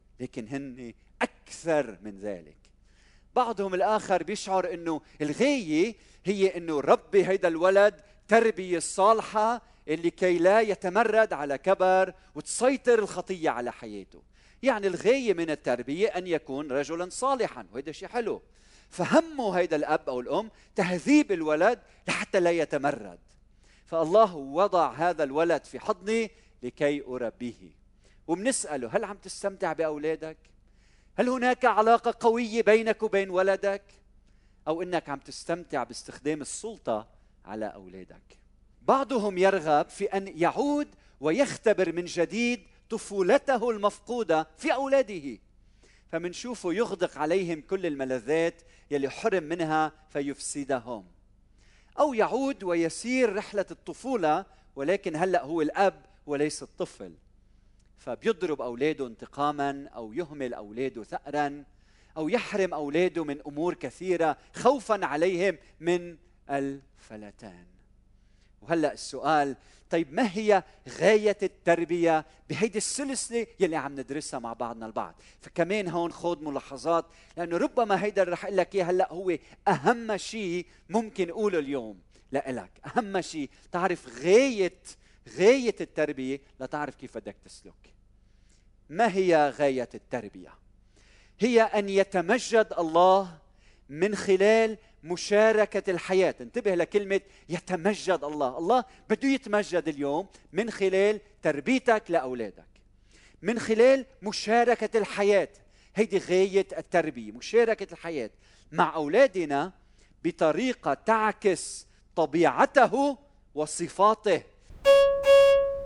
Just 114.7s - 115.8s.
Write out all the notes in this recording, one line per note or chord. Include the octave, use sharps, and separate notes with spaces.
C#5
C#5